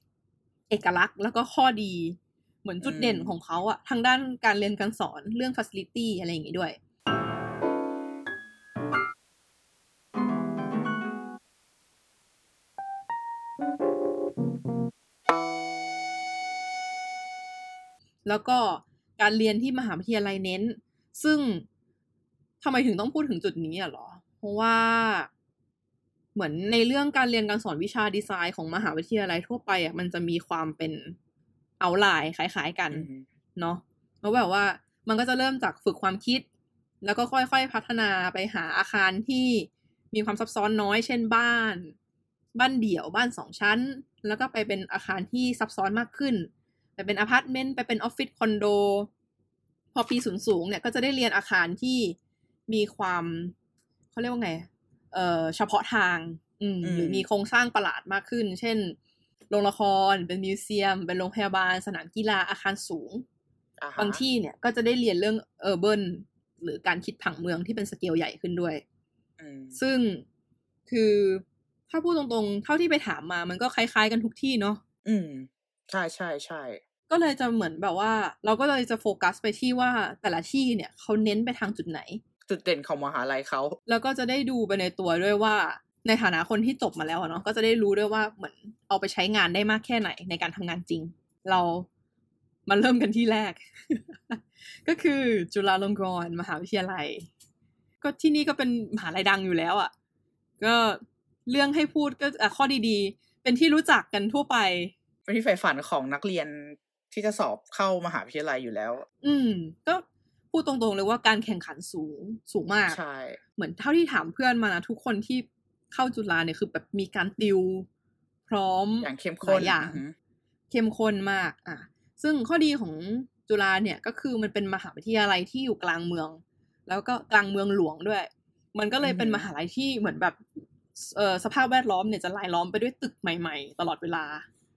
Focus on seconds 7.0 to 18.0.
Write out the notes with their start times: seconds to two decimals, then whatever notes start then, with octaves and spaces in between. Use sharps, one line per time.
7.07 D#1 A1 E4 E6 G6 F7
7.62 C#4 D#4 F4 A4 B4
8.26 G#6
8.76 B1 D3
8.92 D6 E6 F6 C7
10.14 D2 G2 G#3 B3 C6
10.29 E3
10.57 D3 G5
10.71 B2 D#3 A3
10.84 A3 C#6 F#6
11.01 F#4 G#4
12.78 G5
13.10 A#5
13.59 C#4 D4 F#5
13.80 D4 F4 G4 G#4 C5 C#5
14.37 C#3 F3 A#3 B3
14.65 C3 F3 A#3
15.29 E3 F#5